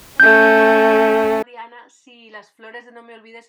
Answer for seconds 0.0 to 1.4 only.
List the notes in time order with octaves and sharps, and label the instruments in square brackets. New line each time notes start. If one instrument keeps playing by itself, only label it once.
[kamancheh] A3 C#4 [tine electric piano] G6